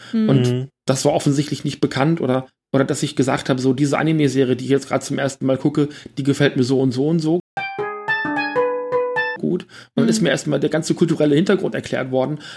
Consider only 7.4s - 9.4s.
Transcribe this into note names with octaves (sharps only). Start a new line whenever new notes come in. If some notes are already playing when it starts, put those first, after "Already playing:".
G5
G#4
A5
D4
G#5
B4
B4
A5